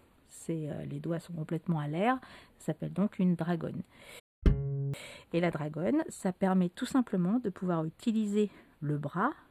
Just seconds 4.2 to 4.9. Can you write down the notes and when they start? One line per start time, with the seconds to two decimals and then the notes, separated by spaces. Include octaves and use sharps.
4.46 C#3